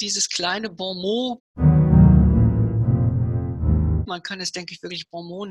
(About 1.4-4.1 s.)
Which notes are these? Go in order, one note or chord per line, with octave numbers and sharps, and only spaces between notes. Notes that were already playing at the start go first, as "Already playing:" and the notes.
D#2 D3 D#3 F#3 B3
F1 D2 A2 D#3 F#3 A#3
A1 A#2 E3 A#3
F1 F2 A#2
F2
A1 D#2 G#2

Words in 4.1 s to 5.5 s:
man kann es, denke ich, wirklich Bonmot